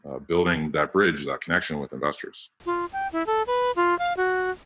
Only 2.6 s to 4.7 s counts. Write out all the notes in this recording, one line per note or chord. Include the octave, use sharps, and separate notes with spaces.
F4
G5
E4
A4
B4
F4
F5
F#4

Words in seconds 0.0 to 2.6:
uh, building that bridge that connection with investors.